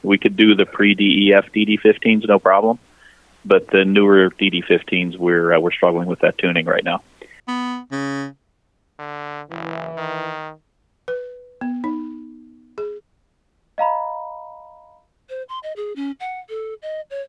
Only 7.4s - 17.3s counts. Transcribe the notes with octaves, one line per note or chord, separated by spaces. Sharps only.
B3
C#3
D3
F#1 E3
D#3
B4
B3
D#4
G#4
D#5 F5 A#5 B5
C5
C6
D#5
G#4
C#4
F#5
A4
D#5
C#5